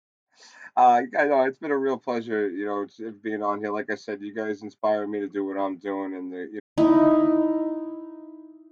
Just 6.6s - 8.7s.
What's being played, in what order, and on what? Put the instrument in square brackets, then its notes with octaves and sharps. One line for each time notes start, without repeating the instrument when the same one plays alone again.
[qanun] D#4 E4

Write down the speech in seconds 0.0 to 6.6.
Uh, I know it's been a real pleasure, you know, being on here. Like I said, you guys inspire me to do what I'm doing, and the you